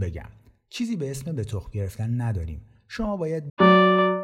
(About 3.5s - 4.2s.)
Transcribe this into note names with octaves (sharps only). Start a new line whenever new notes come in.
F#3 D5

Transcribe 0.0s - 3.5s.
بگم. چیزی به اسم به تخم گرفتن نداریم. شما باید